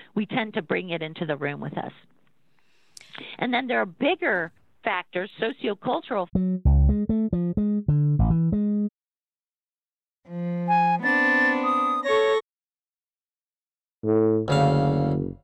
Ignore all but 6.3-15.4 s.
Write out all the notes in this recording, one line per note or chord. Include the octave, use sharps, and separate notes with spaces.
F#3
C#2
G#3
A3
F3
G#3
D3
A1
E3
G#3
F3
G#5
B3 C4 D4 A6
D#6
A4 C#5 C#6 A#6
A2
F#1 D2 C#3 F5